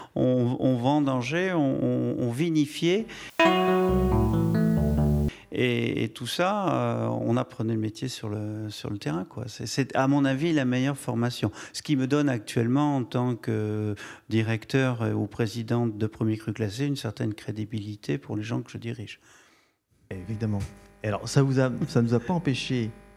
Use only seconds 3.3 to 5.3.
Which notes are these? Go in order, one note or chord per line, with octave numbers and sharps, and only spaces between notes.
E4
F#3 F#4
F#3
C2
A2
E3
A3
D2
D2